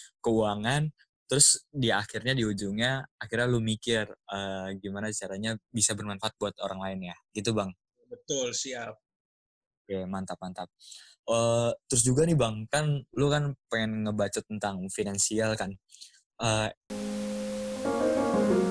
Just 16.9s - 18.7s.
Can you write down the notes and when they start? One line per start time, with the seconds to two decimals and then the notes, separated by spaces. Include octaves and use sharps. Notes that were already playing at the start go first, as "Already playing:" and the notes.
Already playing: G#3 C4
17.76 C4
17.85 A#3 C#4
18.00 C4 D#4
18.17 A#3 C#4
18.33 G#3 C4
18.50 F#3 A#3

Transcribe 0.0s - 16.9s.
keuangan terus di akhirnya di ujungnya akhirnya lu mikir uh, gimana caranya bisa bermanfaat buat orang lain ya? Gitu bang. Betul siap. Oke mantap mantap. Uh, terus juga nih bang kan lu kan pengen ngebaca tentang finansial kan. Uh,